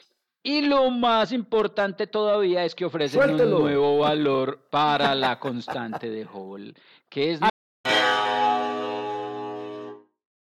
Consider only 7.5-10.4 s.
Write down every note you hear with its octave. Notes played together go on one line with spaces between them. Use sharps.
G#2 B2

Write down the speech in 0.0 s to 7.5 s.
Y lo más importante todavía es que ofrecen Suéltelo. un nuevo valor para la constante de Hubble, que es H.